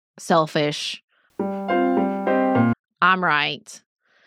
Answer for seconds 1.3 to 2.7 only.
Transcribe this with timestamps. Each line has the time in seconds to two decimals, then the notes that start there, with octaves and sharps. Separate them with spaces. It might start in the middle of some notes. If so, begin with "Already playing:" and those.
1.39 G3
1.68 C4 F4 C5 F5
1.97 G3
2.26 C4 G4 C5 D#5
2.55 A#2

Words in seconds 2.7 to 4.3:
I'm right.